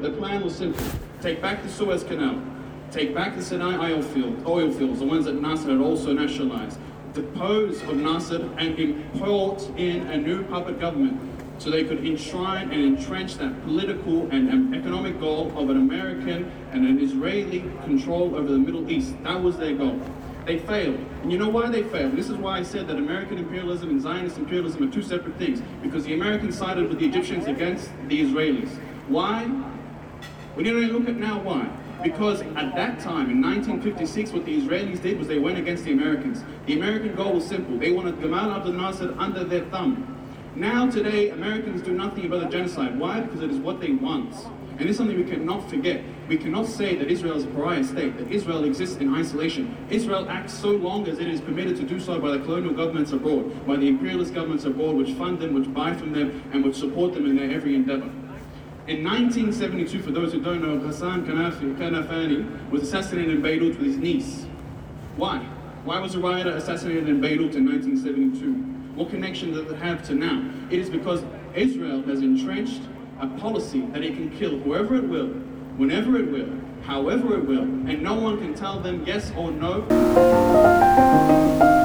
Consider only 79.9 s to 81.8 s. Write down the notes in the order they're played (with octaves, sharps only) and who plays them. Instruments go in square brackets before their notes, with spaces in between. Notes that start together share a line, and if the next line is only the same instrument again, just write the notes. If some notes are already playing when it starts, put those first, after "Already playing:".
Already playing: [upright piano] A#1 A#2 F3 D#4
A#2
[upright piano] F4 [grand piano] C5
[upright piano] G2
[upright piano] F4 [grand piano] D#5
[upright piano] F4 [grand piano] F5
[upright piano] F4 [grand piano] G5
[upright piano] C4 [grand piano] G5
[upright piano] D#3
D#4
D#4
[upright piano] D#4 [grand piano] F5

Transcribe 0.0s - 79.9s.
The plan was simple. Take back the Suez Canal, take back the Sinai oil, field, oil fields, the ones that Nasser had also nationalized, depose of Nasser and import in a new puppet government so they could enshrine and entrench that political and economic goal of an American and an Israeli control over the Middle East. That was their goal. They failed. And you know why they failed? This is why I said that American imperialism and Zionist imperialism are two separate things. Because the Americans sided with the Egyptians against the Israelis. Why? We need to look at now why. Because at that time, in 1956, what the Israelis did was they went against the Americans. The American goal was simple. They wanted Gamal Abdel Nasser under their thumb. Now, today, Americans do nothing about the genocide. Why? Because it is what they want. And it's something we cannot forget. We cannot say that Israel is a pariah state, that Israel exists in isolation. Israel acts so long as it is permitted to do so by the colonial governments abroad, by the imperialist governments abroad, which fund them, which buy from them, and which support them in their every endeavor. In 1972, for those who don't know, Ghassan Kanafani was assassinated in Beirut with his niece. Why? Why was a rioter assassinated in Beirut in 1972? What connection does it have to now? It is because Israel has entrenched a policy that it can kill whoever it will, whenever it will, however it will, and no one can tell them yes or no